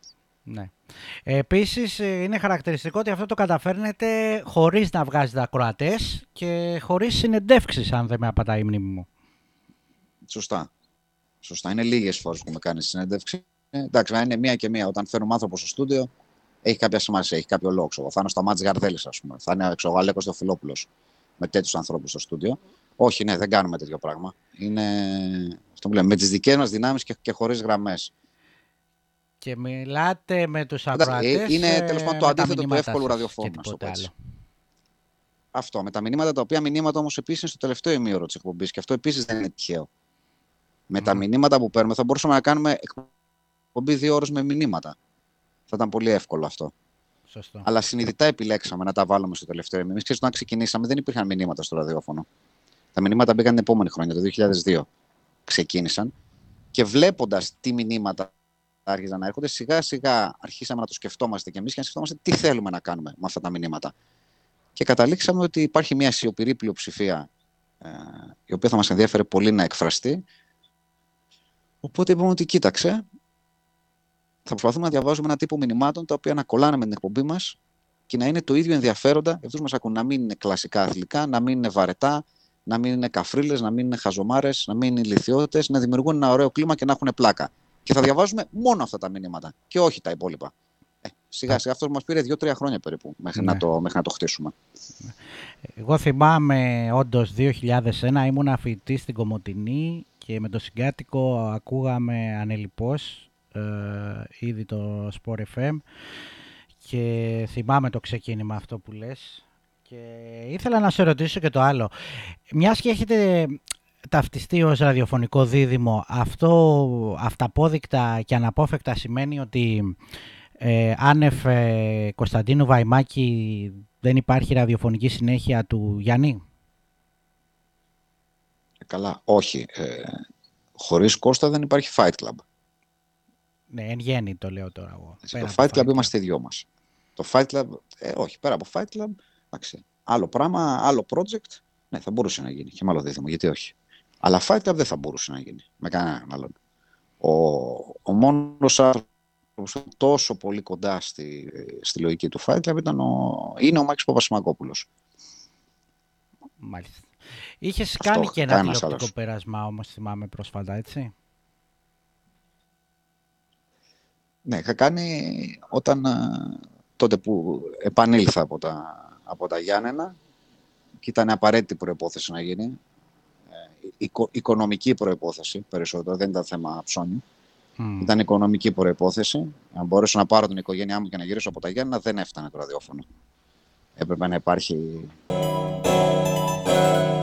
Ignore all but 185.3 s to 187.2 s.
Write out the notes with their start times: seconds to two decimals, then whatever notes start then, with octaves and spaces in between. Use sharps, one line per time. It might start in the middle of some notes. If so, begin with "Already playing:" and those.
Already playing: F#2 D#3 F#3 C4 E4
185.43 B5
185.84 F#2 D#3 F#3 C4 E4 A5
186.25 A5
186.36 B5
186.48 A5
186.66 F#2 D#3 F#3 C4 E4 G5
186.75 F#5
186.84 E5
186.94 F#5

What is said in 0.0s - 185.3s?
Ναι. Επίσης ε, είναι χαρακτηριστικό ότι αυτό το καταφέρνετε χωρίς να βγάζετε ακροατές και χωρίς συνεντεύξεις αν δεν με απατάει η μνήμη μου. Σωστά. Σωστά. Είναι λίγες φορές που με κάνεις συνέντευξη. Ε, εντάξει, είναι μία και μία. Όταν φέρνουμε άνθρωπο στο στούντιο, έχει κάποια σημασία, έχει κάποιο λόγο. Θα είναι ο Σταμάτη Γαρδέλης, ας πούμε. Θα είναι ο Αλέκος Θεοφιλόπουλος με τέτοιους ανθρώπους στο στούντιο. Όχι, ναι, δεν κάνουμε τέτοιο πράγμα. Είναι αυτό που λέμε, με τις δικές μας δυνάμεις και, και χωρίς γραμμές. Και μιλάτε με τους ακροατέ. Ε, είναι τέλος πάντων το αντίθετο του εύκολου ραδιοφώνου. Αυτό. Με τα μηνύματα τα οποία μηνύματα όμως επίσης είναι στο τελευταίο ημίωρο της εκπομπής και αυτό επίσης δεν είναι τυχαίο. Με τα μηνύματα που παίρνουμε θα μπορούσαμε να κάνουμε εκπομπή δύο ώρες με μηνύματα. Θα ήταν πολύ εύκολο αυτό. Σωστό. Αλλά συνειδητά επιλέξαμε να τα βάλουμε στο τελευταίο ημίωρο. Εμεί όταν ξεκινήσαμε δεν υπήρχαν μηνύματα στο ραδιόφωνο. Τα μηνύματα μπήκαν την επόμενη χρονιά, το 2002. Ξεκίνησαν και βλέποντας τι μηνύματα άρχιζαν να έρχονται, σιγά σιγά αρχίσαμε να το σκεφτόμαστε και εμείς και να σκεφτόμαστε τι θέλουμε να κάνουμε με αυτά τα μηνύματα. Και καταλήξαμε ότι υπάρχει μια σιωπηρή πλειοψηφία ε, η οποία θα μας ενδιαφέρει πολύ να εκφραστεί. Οπότε είπαμε ότι κοίταξε, θα προσπαθούμε να διαβάζουμε ένα τύπο μηνυμάτων τα οποία να κολλάνε με την εκπομπή μας και να είναι το ίδιο ενδιαφέροντα για αυτού μας ακούν. Να μην είναι κλασικά αθλικά, να μην είναι βαρετά, να μην είναι καφρίλες, να μην είναι χαζομάρες, να μην είναι ηλικιώτε, να δημιουργούν ένα ωραίο κλίμα και να έχουν πλάκα. Και θα διαβάζουμε μόνο αυτά τα μηνύματα και όχι τα υπόλοιπα. Ε, σιγά σιγά αυτός μας πήρε δύο-τρία χρόνια περίπου μέχρι, ναι. να το, μέχρι να το χτίσουμε. Εγώ θυμάμαι όντως 2001 ήμουν φοιτητή στην Κομωτινή και με το συγκάτοικο ακούγαμε ανελιπώς ε, ήδη το Sport FM και θυμάμαι το ξεκίνημα αυτό που λες και ήθελα να σε ρωτήσω και το άλλο. Μιας και έχετε ταυτιστεί ως ραδιοφωνικό δίδυμο, αυτό αυταπόδεικτα και αναπόφευκτα σημαίνει ότι ε, άνευ ε, Κωνσταντίνου Βαϊμάκη δεν υπάρχει ραδιοφωνική συνέχεια του Γιάννη; Ε, καλά, όχι. Ε, χωρίς Κώστα δεν υπάρχει Fight Club. Ναι, εν γέννη το λέω τώρα εγώ. Έτσι, το Fight Club, είμαστε οι δυο μας. Το Fight Club, ε, όχι, πέρα από Fight Club, εντάξει, άλλο πράγμα, άλλο project, ναι, θα μπορούσε να γίνει και με άλλο δίδυμο, γιατί όχι. Αλλά Fight Club δεν θα μπορούσε να γίνει με κανέναν άλλον. Ο, ο μόνος τόσο πολύ κοντά στη, στη λογική του Fight Club ήταν ο, είναι ο Μάκης Παπασημακόπουλος. Μάλιστα. Είχες κάνει και ένα τηλεοπτικό πέρασμα όμως θυμάμαι πρόσφατα, έτσι; Ναι, είχα κάνει όταν τότε που επανήλθα από τα, από τα Γιάννενα και ήταν απαραίτητη προϋπόθεση να γίνει. Ε, οικο, οικονομική προϋπόθεση περισσότερο, δεν ήταν θέμα ψώνιου. Mm. Ήταν οικονομική προπόθεση. Αν μπορέσω να πάρω την οικογένειά μου και να γυρίσω από τα Γιάννα, δεν έφτανε το ραδιόφωνο. Έπρεπε να υπάρχει